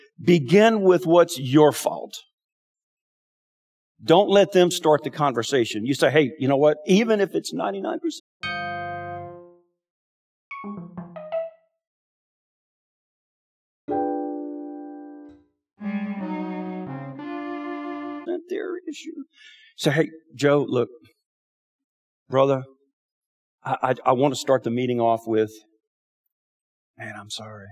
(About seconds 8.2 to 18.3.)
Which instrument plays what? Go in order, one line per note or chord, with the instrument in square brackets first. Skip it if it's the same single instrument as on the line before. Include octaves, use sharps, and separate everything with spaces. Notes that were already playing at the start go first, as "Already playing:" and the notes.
[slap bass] G1 [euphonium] F3 [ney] F5 [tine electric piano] D#6 G6 C#7
[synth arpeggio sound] C#6
G#3
F3
F3
D#5
E5
[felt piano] D4 F4 G#4 B4 G5
[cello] G3 G#3
[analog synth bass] F#3 [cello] D#4
[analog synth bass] C#3 [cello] C4
[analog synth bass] D4 [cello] F4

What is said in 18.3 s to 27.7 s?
their issue, say, hey, Joe, look, brother, I, I, I want to start the meeting off with, man, I'm sorry.